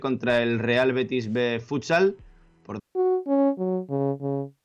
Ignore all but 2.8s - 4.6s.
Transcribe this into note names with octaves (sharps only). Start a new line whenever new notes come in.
F#4
C#4
F#3
C#3
C#3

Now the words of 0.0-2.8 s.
contra el Real Betis B Futsal, por